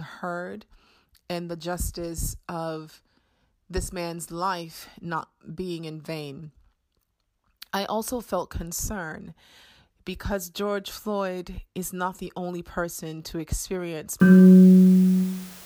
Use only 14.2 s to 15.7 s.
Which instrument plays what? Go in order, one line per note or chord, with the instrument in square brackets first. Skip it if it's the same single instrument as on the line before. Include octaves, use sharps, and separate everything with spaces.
[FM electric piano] F#3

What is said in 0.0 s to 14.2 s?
heard and the justice of this man's life not being in vain. I also felt concern because George Floyd is not the only person to experience